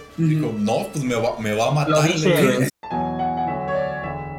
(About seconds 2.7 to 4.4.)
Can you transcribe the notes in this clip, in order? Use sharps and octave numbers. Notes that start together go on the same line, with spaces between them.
A5
E2 B2 F#3 G#5
F#5
F#5
D2 D3 F#3 E5
C#5
D5
E1 D2 D3 E5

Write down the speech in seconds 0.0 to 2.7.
dijo, no, pues me va, me va a matar. Lo dice.